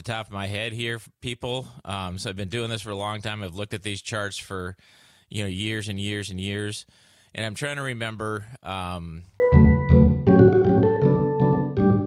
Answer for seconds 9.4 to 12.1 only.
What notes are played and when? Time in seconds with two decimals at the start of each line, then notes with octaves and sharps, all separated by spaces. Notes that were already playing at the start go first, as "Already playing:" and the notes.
Already playing: B4
9.52 E2 C#3 F#3 A3
9.89 E2 C#3 F#3 A3
10.27 A2 F#3 C#4 G4
10.39 F#4
10.53 F#4
10.65 A2 F#3 C#4 G4
10.83 A4
11.02 C#3 F#3 B3 D4 A4
11.40 C#3 F#3 B3 D4
11.77 A2 G3 D4 G4